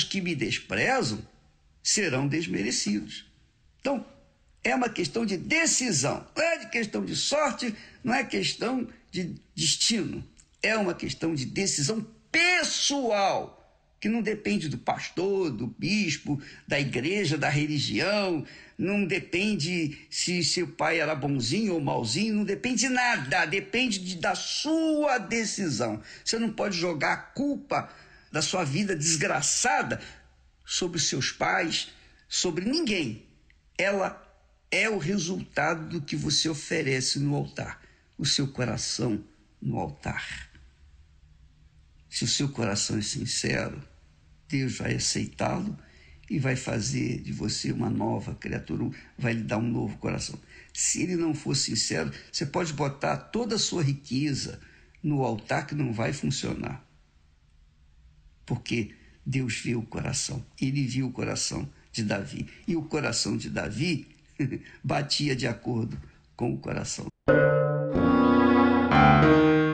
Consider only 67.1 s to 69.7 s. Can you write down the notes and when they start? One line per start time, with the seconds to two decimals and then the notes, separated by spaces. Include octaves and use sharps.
67.28 D3 A#4 C5
67.95 F2 A#2 B3 C#4
68.91 D2 G5
69.22 D#3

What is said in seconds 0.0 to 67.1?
que me desprezam serão desmerecidos. Então, é uma questão de decisão, não é de questão de sorte, não é questão de destino, é uma questão de decisão pessoal que não depende do pastor, do bispo, da igreja, da religião, não depende se seu pai era bonzinho ou malzinho, não depende de nada, depende de, da sua decisão. Você não pode jogar a culpa da sua vida desgraçada sobre seus pais, sobre ninguém. Ela é o resultado do que você oferece no altar, o seu coração no altar. Se o seu coração é sincero, Deus vai aceitá-lo e vai fazer de você uma nova criatura, vai lhe dar um novo coração. Se ele não for sincero, você pode botar toda a sua riqueza no altar que não vai funcionar. Porque Deus viu o coração, ele viu o coração de Davi. E o coração de Davi batia de acordo com o coração